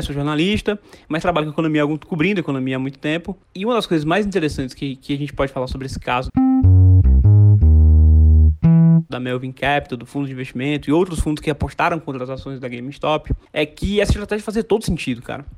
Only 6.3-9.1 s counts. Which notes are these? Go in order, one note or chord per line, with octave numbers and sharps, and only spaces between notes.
C4
F#2
C2
G#2
D#2
E3